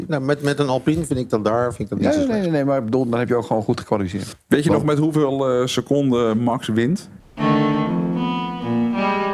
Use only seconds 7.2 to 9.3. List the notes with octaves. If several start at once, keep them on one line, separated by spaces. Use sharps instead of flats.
D3 D#3 A3
F2
B3
A#2
G3 G#3